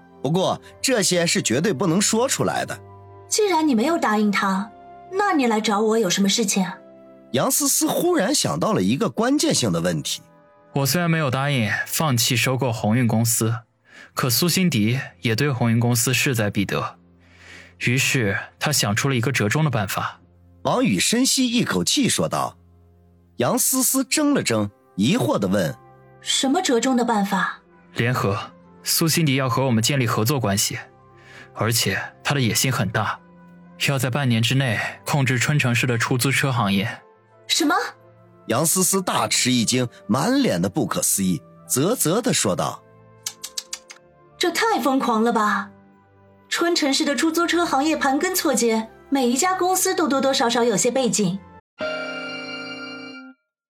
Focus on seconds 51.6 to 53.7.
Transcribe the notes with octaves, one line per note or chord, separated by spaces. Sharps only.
C4 D4 A#4 D5 D#5 F5 F6 D7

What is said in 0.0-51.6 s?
不过这些是绝对不能说出来的。既然你没有答应他，那你来找我有什么事情？杨思思忽然想到了一个关键性的问题。我虽然没有答应放弃收购鸿运公司，可苏辛迪也对鸿运公司势在必得，于是他想出了一个折中的办法。王宇深吸一口气说道。杨思思怔了怔，疑惑的问：“什么折中的办法？”联合。苏辛迪要和我们建立合作关系，而且他的野心很大，要在半年之内控制春城市的出租车行业。什么？杨思思大吃一惊，满脸的不可思议，啧啧的说道：“这太疯狂了吧！春城市的出租车行业盘根错节，每一家公司都多多少少有些背景。